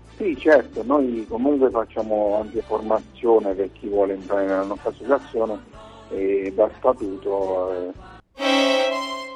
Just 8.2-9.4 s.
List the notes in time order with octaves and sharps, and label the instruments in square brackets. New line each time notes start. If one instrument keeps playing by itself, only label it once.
[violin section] C#4 D#4 C5 E5 G5
C6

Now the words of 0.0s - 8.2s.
Sì, certo, noi comunque facciamo anche formazione per chi vuole entrare nella nostra associazione e da statuto